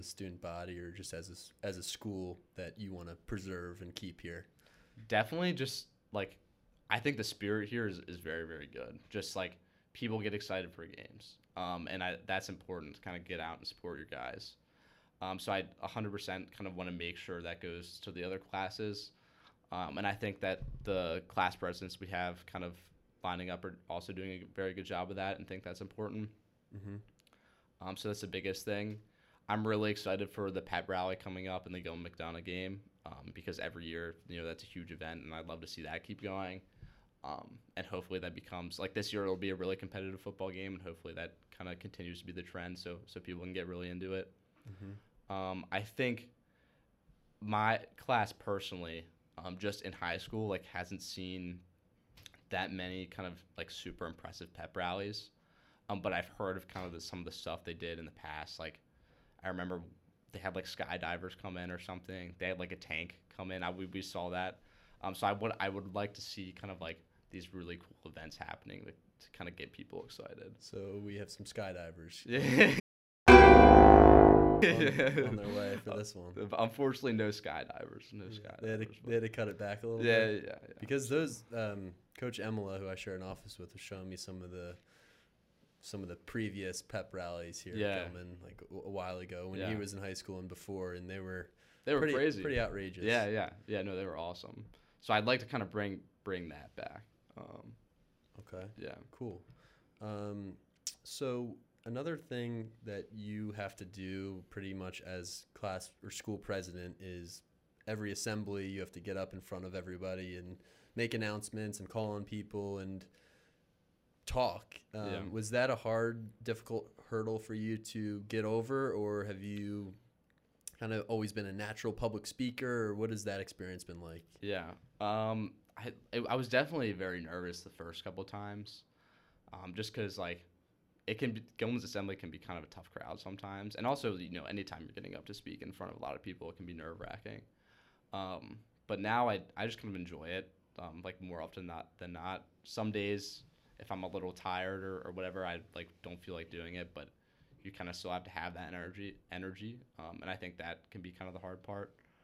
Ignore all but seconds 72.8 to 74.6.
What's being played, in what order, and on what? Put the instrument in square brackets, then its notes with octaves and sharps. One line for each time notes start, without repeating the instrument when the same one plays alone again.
[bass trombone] G#1 [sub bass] C#2 [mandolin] A#3 B4 G5 [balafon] B3 F#4 G4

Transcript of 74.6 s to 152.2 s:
on, on their way for this one. Unfortunately, no skydivers. No skydivers. They had, to, they had to cut it back a little yeah, bit. yeah, yeah. Because those um, Coach Emila, who I share an office with, was showing me some of the some of the previous pep rallies here Yeah. at Gilman, like a, while ago when he was in high school and before, and they were they were pretty crazy. pretty outrageous. Yeah, yeah, yeah. No, they were awesome. So I'd like to kind of bring bring that back. Um, Okay. yeah. Cool. Um, so another thing that you have to do pretty much as class or school president is every assembly you have to get up in front of everybody and make announcements and call on people and talk. Um, Yeah. Was that a hard, difficult hurdle for you to get over, or have you kind of always been a natural public speaker, or what has that experience been like? Yeah. Um, I I was definitely very nervous the first couple times, um, just because like it can be Gilman's assembly can be kind of a tough crowd sometimes, and also you know anytime you're getting up to speak in front of a lot of people, it can be nerve wracking. Um, but now I I just kind of enjoy it, um, like more often not than not. Some days if I'm a little tired or, or whatever, I like don't feel like doing it, but you kind of still have to have that energy energy, um, and I think that can be kind of the hard part.